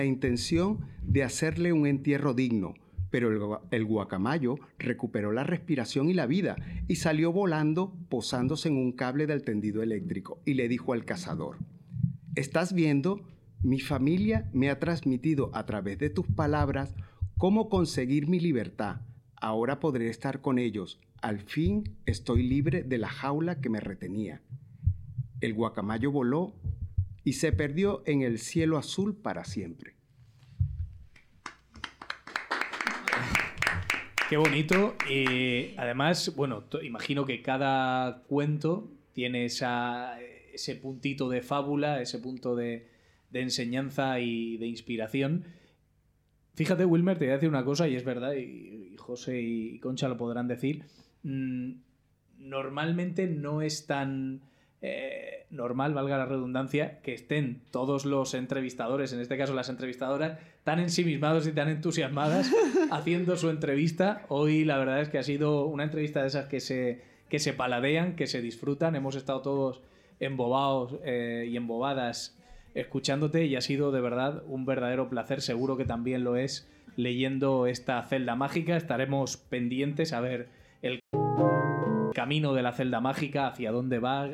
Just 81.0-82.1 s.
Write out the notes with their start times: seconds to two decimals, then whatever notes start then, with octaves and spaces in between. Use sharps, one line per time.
81.13 B2 D#3 G#4
81.36 D3 D#4 F4 C5
81.82 A3 B4